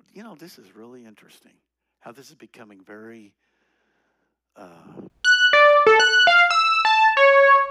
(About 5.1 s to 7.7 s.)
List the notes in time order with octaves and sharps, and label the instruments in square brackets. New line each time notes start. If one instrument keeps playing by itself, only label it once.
[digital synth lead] F#6
D5
A4
F#6
F5
E6
A5
C#5